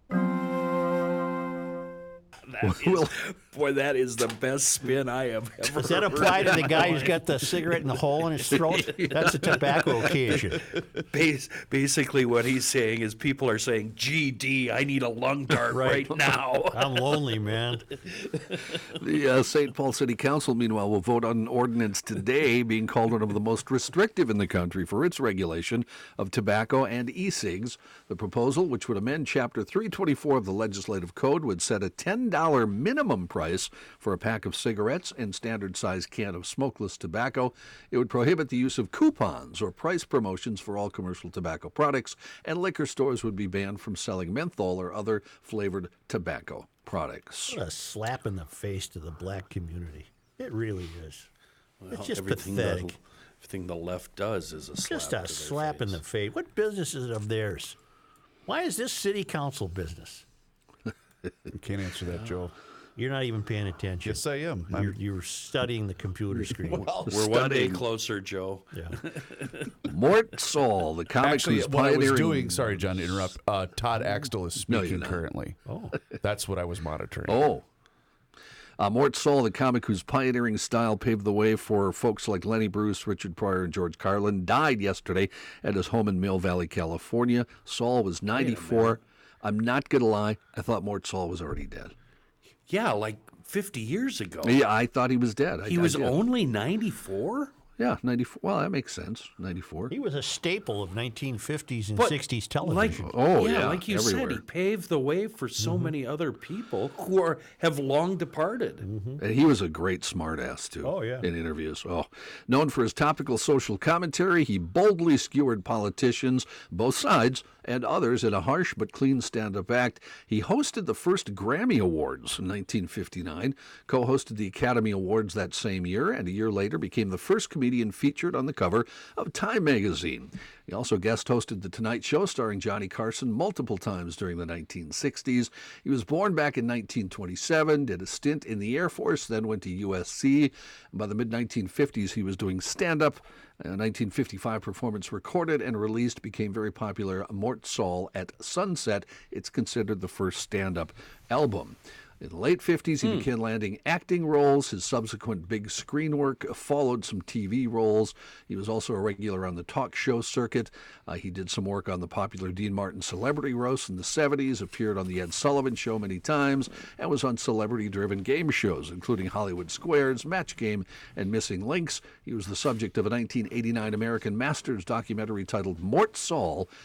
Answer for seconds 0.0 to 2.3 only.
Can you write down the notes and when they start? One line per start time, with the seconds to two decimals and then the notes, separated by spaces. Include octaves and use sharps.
0.11 F3 F#3 B3 C4 C5